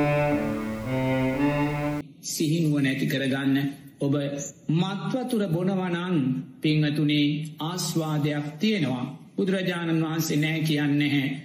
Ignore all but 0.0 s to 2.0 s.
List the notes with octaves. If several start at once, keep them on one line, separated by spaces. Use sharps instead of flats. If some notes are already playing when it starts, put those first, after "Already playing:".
Already playing: D3
A2
C3
D3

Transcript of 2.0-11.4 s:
සිහිනුව නැති කරගන්න. ඔබ මත්වතුර බොනවනන් පිංහතුනේ ආස්වාදයක් තියෙනවා. බුදුරජාණන් වහන්සේ නෑ කියන්නේ